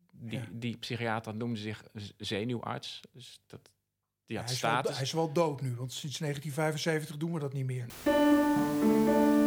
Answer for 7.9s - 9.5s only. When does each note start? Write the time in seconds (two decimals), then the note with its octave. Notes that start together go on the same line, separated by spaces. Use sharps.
8.06 D4
8.32 D4
8.56 D3
8.82 A3
9.07 D4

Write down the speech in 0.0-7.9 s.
die, Ja. die psychiater noemde zich zenuwarts. Dus dat, die Ja, hij, is wel, status. hij is wel dood nu, want sinds 1975 doen we dat niet meer.